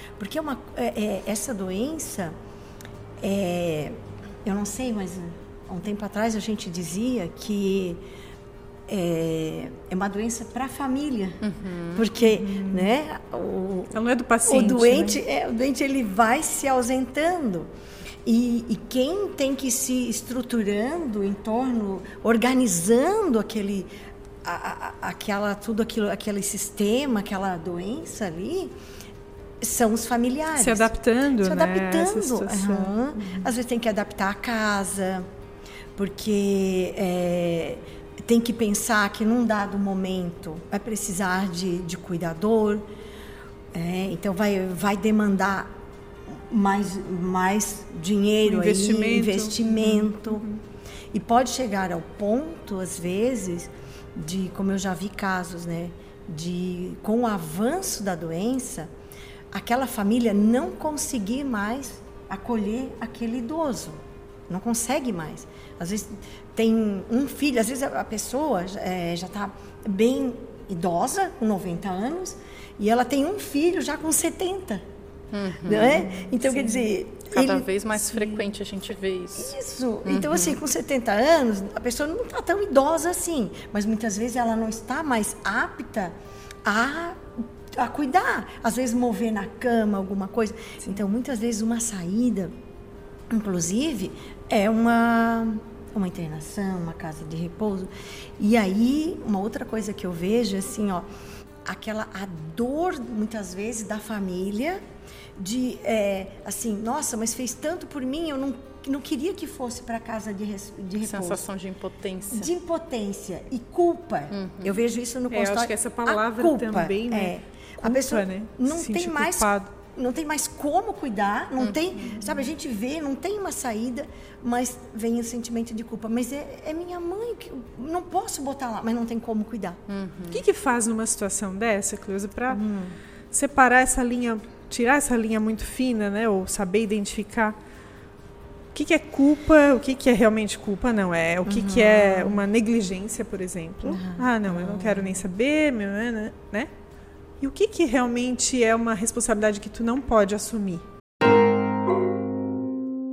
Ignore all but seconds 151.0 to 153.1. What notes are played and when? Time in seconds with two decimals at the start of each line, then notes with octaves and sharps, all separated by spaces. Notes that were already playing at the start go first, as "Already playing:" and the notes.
151.21 G#2 C4 D#4 A#4
151.87 F#4 G4 F5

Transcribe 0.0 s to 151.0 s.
porque é uma, é, é, essa doença, é, eu não sei, mas há um tempo atrás a gente dizia que é, é uma doença para a família, uhum, porque, uhum. né, o, não é do paciente. O doente, né? é, o doente ele vai se ausentando. E, e, quem tem que se estruturando em torno, organizando aquele, a, a, aquela tudo aquilo, aquele sistema, aquela doença ali, são os familiares. Se adaptando, Se né, adaptando. Uhum. Uhum. Às vezes tem que adaptar a casa, porque é, tem que pensar que num dado momento vai precisar de, de cuidador, é, então vai, vai demandar mais, mais dinheiro, investimento. Aí, investimento. Uhum. E pode chegar ao ponto, às vezes, de como eu já vi casos, né, de com o avanço da doença, aquela família não conseguir mais acolher aquele idoso, não consegue mais. Às vezes tem um filho, às vezes a pessoa é, já está bem idosa, com 90 anos, e ela tem um filho já com 70. Uhum, né? Então, Sim. quer dizer, Cada ele... vez mais Sim. frequente a gente vê isso. Isso. Uhum. Então, assim, com 70 anos, a pessoa não está tão idosa assim, mas muitas vezes ela não está mais apta a, a cuidar. Às vezes, mover na cama alguma coisa. Sim. Então, muitas vezes, uma saída, inclusive, é uma uma internação, uma casa de repouso. E aí, uma outra coisa que eu vejo, assim, ó, aquela a dor, muitas vezes, da família de é, assim, nossa, mas fez tanto por mim, eu não, não queria que fosse para casa de, de repouso. Sensação de impotência. De impotência e culpa. Uhum. Eu vejo isso no consultório. É, eu acho que essa palavra culpa, também, né? É, culpa, a pessoa né? não Se tem mais culpado. não tem mais como cuidar, não uhum. tem, sabe, a gente vê, não tem uma saída, mas vem o sentimento de culpa. Mas é, é minha mãe que não posso botar lá, mas não tem como cuidar. Uhum. O que, que faz numa situação dessa, Cleusa, para uhum. separar essa linha tirar essa linha muito fina, né? Ou saber identificar o que, que é culpa, o que, que é realmente culpa, não é? O que, uhum. que é uma negligência, por exemplo. Uhum. Ah, não, eu não quero nem saber, né, né, né? E o que, que realmente é uma responsabilidade que tu não pode assumir?